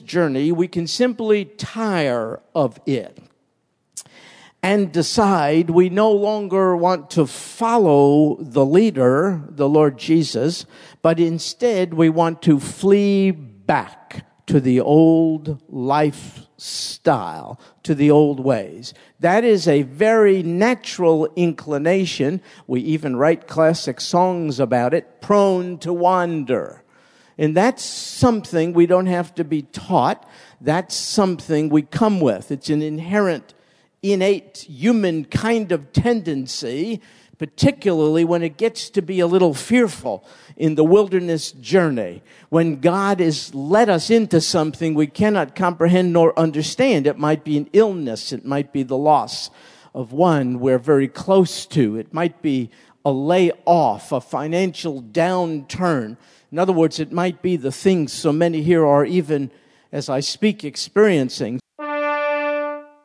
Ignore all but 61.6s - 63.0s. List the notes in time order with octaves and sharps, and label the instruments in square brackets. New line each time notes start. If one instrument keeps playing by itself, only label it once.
[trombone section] D4